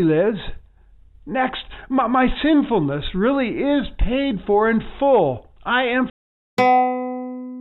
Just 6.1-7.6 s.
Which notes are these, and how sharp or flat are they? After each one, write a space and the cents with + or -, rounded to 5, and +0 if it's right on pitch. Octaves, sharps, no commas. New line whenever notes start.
B3 +35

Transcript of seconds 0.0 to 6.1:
lives, Next, my, my, sinfulness really is paid for in full. I am